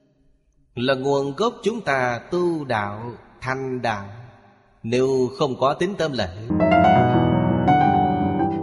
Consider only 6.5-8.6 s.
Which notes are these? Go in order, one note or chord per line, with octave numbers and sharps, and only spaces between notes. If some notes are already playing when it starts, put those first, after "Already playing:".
Already playing: F2 G#2 D#3
F#3 E5
F5
G#2
F#5
B2
E2
F#3
E2
D3 F#5
G2 G5
F#5
F#3
G2
E3 G5